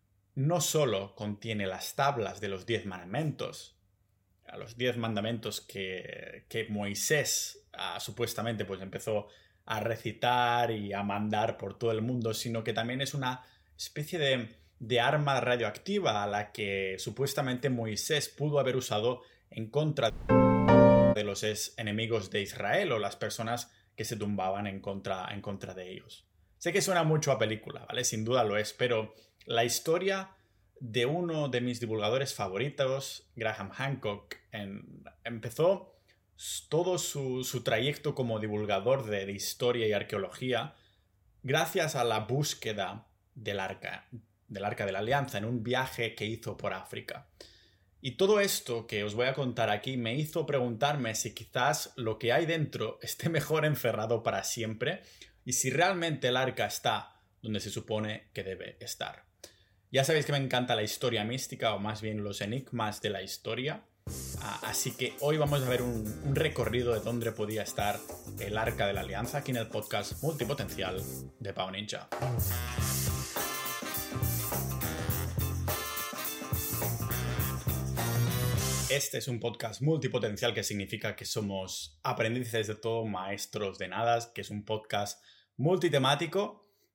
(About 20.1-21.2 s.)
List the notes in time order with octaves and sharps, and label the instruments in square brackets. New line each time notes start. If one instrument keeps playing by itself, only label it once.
[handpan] A#2 G3 C4 [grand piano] A4 C5
[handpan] A#2 G3 C4 [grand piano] A#4 D5